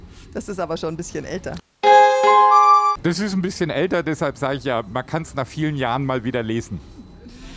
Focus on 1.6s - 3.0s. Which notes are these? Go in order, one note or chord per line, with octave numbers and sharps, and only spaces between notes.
G#4 C5 G#5
G#4 C6
D6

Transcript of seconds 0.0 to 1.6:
Das ist aber schon ein bisschen älter.